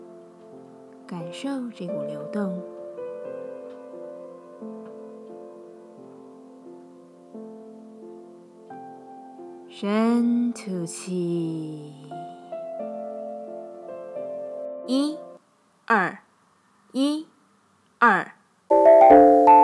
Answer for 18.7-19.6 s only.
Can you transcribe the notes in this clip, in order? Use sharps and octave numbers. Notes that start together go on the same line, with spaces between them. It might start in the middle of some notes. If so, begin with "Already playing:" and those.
Already playing: E4 G4 C5 D5 A5
E5
G5
D4 A4 C5 F5
A5